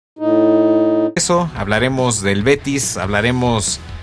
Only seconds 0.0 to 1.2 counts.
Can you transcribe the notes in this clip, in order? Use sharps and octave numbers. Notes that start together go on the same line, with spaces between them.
A2 D#4